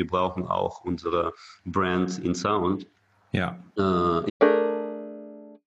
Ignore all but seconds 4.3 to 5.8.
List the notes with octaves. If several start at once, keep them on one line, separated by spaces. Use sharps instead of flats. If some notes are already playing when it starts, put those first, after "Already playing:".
A3 D4 G#4 A#4